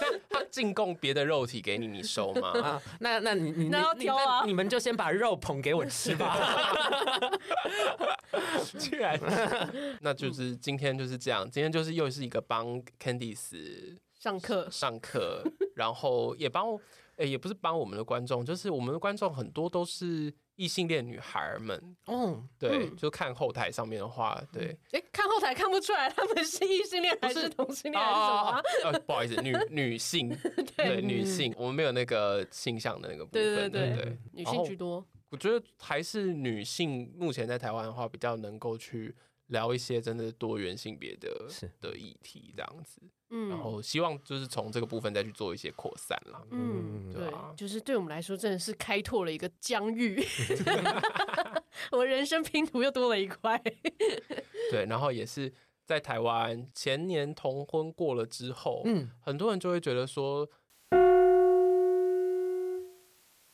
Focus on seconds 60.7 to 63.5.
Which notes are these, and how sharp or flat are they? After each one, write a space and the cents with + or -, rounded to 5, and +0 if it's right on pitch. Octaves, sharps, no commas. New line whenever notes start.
F#4 -10 F5 +0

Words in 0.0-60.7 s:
他进贡别的肉体给你，你收吗？啊，那那你你那要挑啊，你们就先把肉捧给我吃吧。居然，那就是今天就是这样，今天就是又是一个帮 Candice 上课上课，然后也帮。哎，也不是帮我们的观众，就是我们的观众很多都是异性恋女孩们。嗯，对，嗯、就看后台上面的话，对。哎，看后台看不出来他们是异性恋还是同性恋还是什么、啊？呃，不好意思，女女性，对，对女性，我们没有那个性向的那个部分，对对对，对对女性居多。我觉得还是女性目前在台湾的话，比较能够去聊一些真的多元性别的的议题，这样子。嗯，然后希望就是从这个部分再去做一些扩散啦。嗯，对，就是对我们来说真的是开拓了一个疆域，我人生拼图又多了一块。对，然后也是在台湾前年同婚过了之后，嗯，很多人就会觉得说